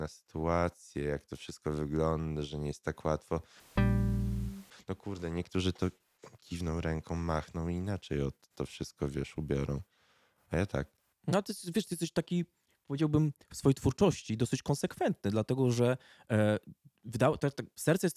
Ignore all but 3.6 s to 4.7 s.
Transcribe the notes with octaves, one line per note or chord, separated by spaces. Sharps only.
A#1 G3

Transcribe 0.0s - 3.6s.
na sytuację, jak to wszystko wygląda, że nie jest tak łatwo.